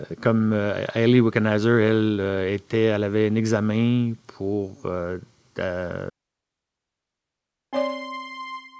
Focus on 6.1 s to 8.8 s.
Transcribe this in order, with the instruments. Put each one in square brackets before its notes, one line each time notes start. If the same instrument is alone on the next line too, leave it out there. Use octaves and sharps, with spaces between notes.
[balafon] C4 C#5 D5 [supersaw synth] C6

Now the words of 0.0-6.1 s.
comme euh, Hailey Wickenheiser, elle euh, était, elle avait un examen pour euh,